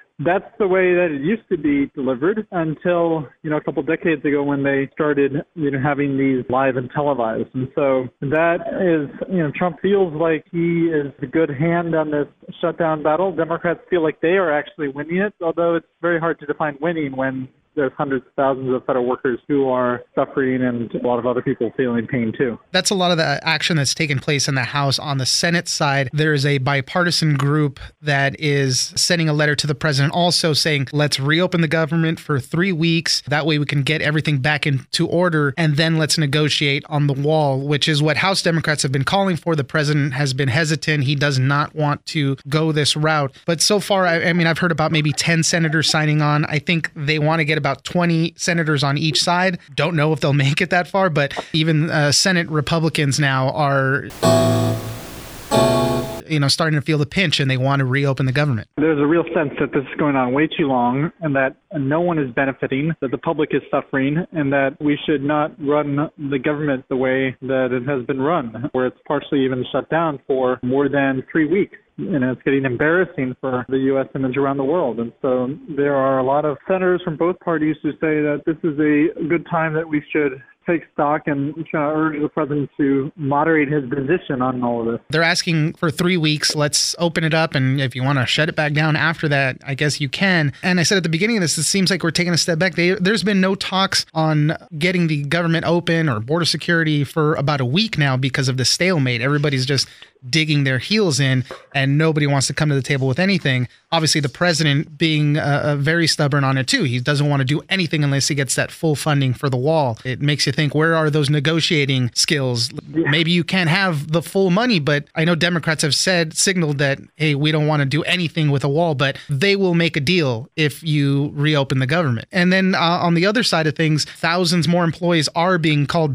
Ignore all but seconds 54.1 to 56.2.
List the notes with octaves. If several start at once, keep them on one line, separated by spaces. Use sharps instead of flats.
A1 A2 E3 B3 F#4
C#2 B2 A3 C#4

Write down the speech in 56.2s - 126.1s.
you know, starting to feel the pinch and they want to reopen the government. There's a real sense that this is going on way too long and that no one is benefiting, that the public is suffering, and that we should not run the government the way that it has been run, where it's partially even shut down for more than three weeks and it's getting embarrassing for the U.S. image around the world. And so there are a lot of senators from both parties who say that this is a good time that we should take stock and urge the president to moderate his position on all of this. They're asking for three weeks. Let's open it up. And if you want to shut it back down after that, I guess you can. And I said at the beginning of this, it seems like we're taking a step back. They, there's been no talks on getting the government open or border security for about a week now because of the stalemate. Everybody's just digging their heels in and nobody wants to come to the table with anything. Obviously, the president being uh, uh, very stubborn on it too. He doesn't want to do anything unless he gets that full funding for the wall. It makes you think, where are those negotiating skills? Yeah. Maybe you can't have the full money, but I know Democrats have said, signaled that, hey, we don't want to do anything with a wall, but they will make a deal if you reopen the government. And then uh, on the other side of things, thousands more employees are being called